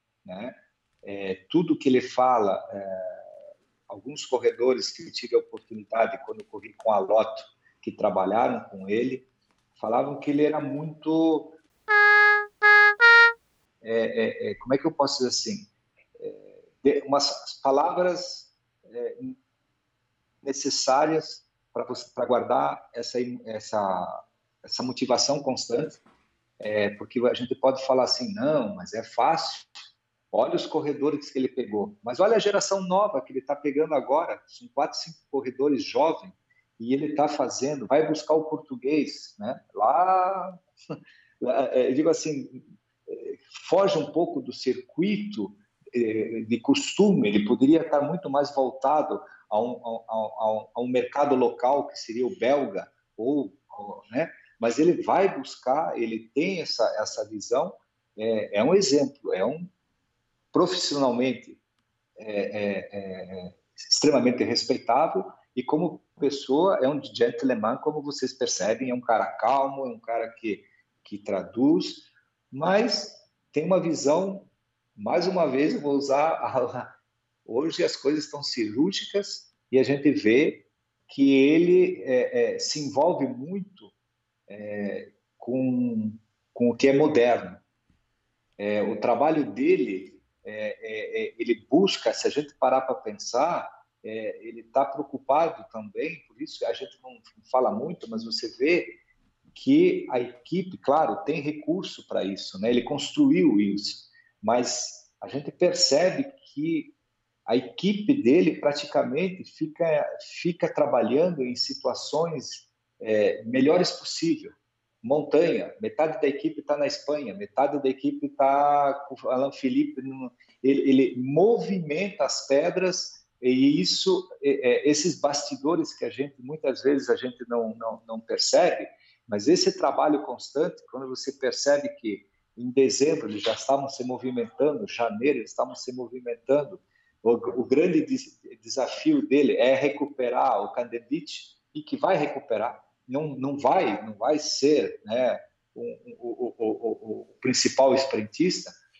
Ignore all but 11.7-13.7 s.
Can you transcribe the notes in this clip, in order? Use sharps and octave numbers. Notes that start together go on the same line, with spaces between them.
G#4
G#4
A#4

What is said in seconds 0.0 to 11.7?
né? É, tudo que ele fala, é, alguns corredores que eu tive a oportunidade quando corri com a Loto, que trabalharam com ele, falavam que ele era muito,